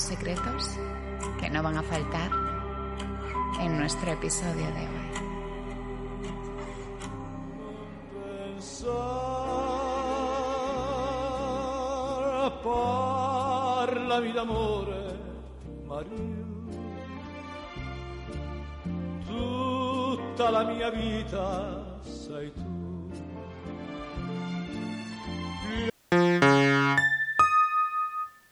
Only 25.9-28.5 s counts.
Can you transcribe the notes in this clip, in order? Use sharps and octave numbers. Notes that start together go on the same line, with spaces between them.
F3
C#3
A6
D#6